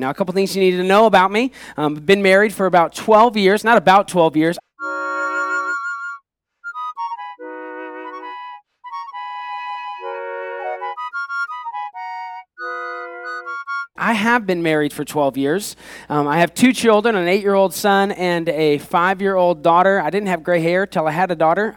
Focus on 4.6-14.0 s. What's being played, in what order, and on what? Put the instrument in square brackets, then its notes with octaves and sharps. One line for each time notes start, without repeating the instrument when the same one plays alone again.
[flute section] D#4 F#4 C#5 C#6 F6
F6
B5 D#6
A#5 C#6
A#5
G#5 B5
D#4 F#4 B4
B5
C#6
G#5 B5
B5
A#5 C#6
C#6
G#5 B5
F#4 A#4 C#5
G#5
D#5 F#5
G#5 B5
B5 D#6
C#6 F6
C#6 F6
B5 D#6
A#5
G#5 B5
F#5 A#5
F4 B4 D#6 F#6
D#6 F#6
C#6 F6
C#6 F6